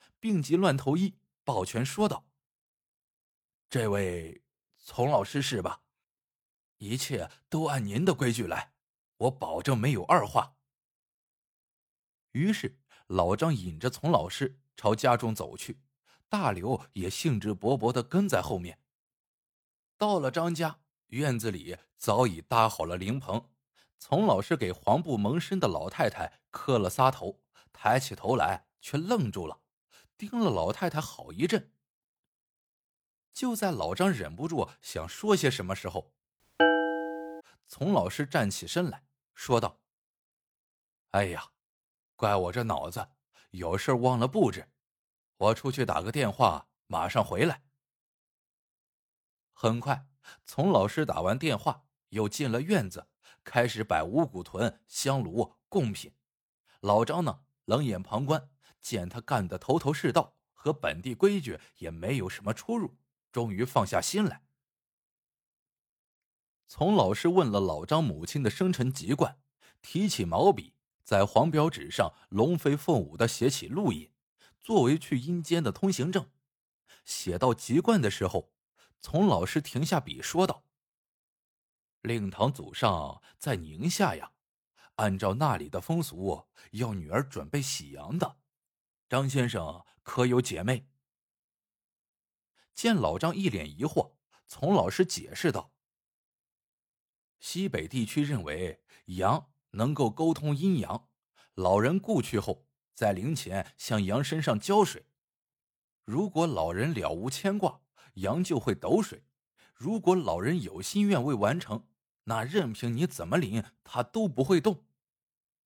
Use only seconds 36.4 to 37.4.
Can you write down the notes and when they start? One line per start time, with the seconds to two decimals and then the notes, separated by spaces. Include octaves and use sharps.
36.60 D#4 B4 E5 G#5 G6 F#7